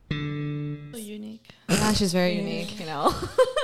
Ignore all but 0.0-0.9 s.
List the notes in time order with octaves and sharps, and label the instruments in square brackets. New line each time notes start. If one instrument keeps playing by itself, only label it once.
[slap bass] D3